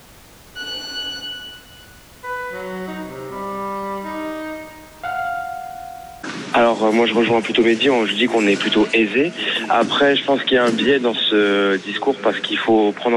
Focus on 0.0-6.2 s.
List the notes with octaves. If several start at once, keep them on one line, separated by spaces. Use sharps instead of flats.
F#6
B4
F#3
D#4
C3
G3
D#4
F5 F#5 F6